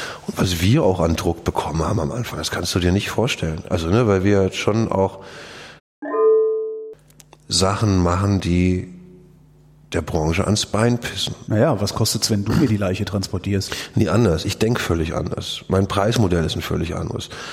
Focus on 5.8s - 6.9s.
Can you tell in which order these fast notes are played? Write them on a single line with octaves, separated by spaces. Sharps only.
D4 D#5 E5 F#4 A4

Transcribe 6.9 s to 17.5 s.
Sachen machen, die der Branche ans Bein pissen. Naja, was kostet's, wenn du mir die Leiche transportierst? Nie anders. Ich denk völlig anders. Mein Preismodell ist ein völlig anderes.